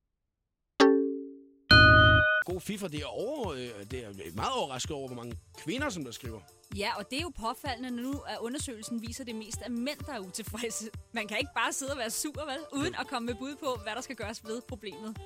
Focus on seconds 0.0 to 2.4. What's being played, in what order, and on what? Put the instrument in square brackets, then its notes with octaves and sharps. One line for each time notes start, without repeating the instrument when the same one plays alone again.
[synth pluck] C#4 G4 A4
[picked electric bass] D#1 G#1 [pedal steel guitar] D#5 [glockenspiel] F#6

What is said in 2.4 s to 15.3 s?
god fiffer. Det er, over, øh, det er meget overrasket over, hvor mange kvinder, som der skriver. Ja, og det er jo påfaldende, nu at undersøgelsen viser det mest af mænd, der er utilfredse. Man kan ikke bare sidde og være sur, vel? Uden at komme med bud på, hvad der skal gøres ved problemet.